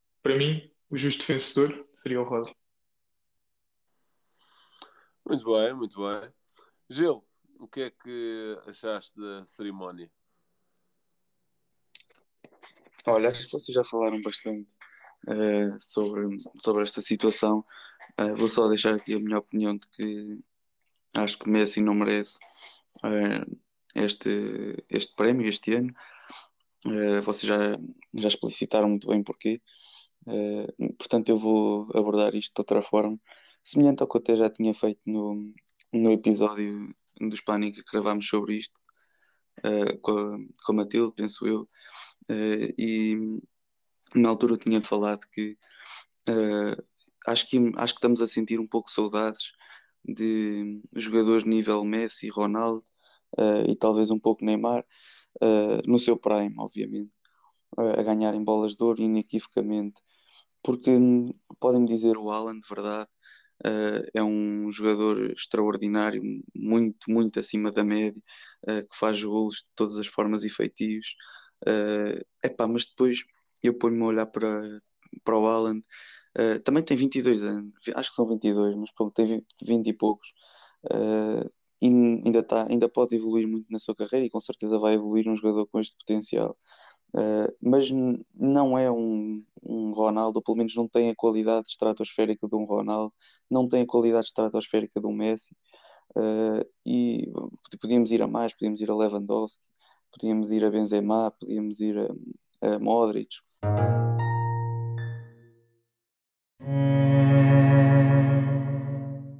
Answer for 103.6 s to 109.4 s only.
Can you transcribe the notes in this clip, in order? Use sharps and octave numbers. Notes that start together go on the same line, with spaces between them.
G#2
A#2
A#5
A6
A#2 C#3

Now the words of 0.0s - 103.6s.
para mim, o justo vencedor seria o Rodri. Muito bem, muito bem. Gil, o que é que achaste da cerimónia? Olha, acho que vocês já falaram bastante eh, sobre, sobre esta situação. Eh, vou só deixar aqui a minha opinião de que acho que Messi não merece eh, este, este prémio este ano. Vocês já, já explicitaram muito bem porquê. Eh, portanto, eu vou abordar isto de outra forma, semelhante ao que eu até já tinha feito no, no episódio do Hispânica que gravámos sobre isto, eh, com, a, com a Matilde, penso eu. Eh, e na altura eu tinha falado que acho que acho que estamos a sentir um pouco saudades de jogadores nível Messi, Ronaldo e talvez um pouco Neymar no seu prime, obviamente, a ganharem bolas de ouro inequivocamente, porque podem-me dizer o Alan, de verdade, eh, é um jogador extraordinário, muito, muito acima da média, eh, que faz golos de todas as formas e feitios. Eh, epá, mas depois eu ponho-me a olhar para, para o Alan, eh, também tem 22 anos, acho que são 22, mas pronto, tem 20, 20 e poucos. E ainda, tá, ainda pode evoluir muito na sua carreira e com certeza vai evoluir um jogador com este potencial. Uh, mas não é um, um Ronaldo, pelo menos não tem a qualidade estratosférica de um Ronaldo, não tem a qualidade estratosférica de um Messi. Uh, e podíamos ir a mais, podíamos ir a Lewandowski, podíamos ir a Benzema, podíamos ir a, a Modric,